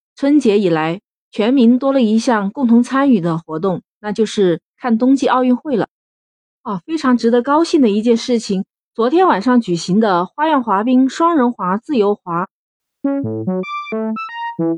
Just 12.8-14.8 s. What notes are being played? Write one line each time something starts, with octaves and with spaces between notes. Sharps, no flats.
C#4
A2
F#3
D6
A3
E6
A#5
E3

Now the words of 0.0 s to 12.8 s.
春节以来，全民多了一项共同参与的活动，那就是看冬季奥运会了。啊，非常值得高兴的一件事情，昨天晚上举行的花样滑冰双人滑自由滑。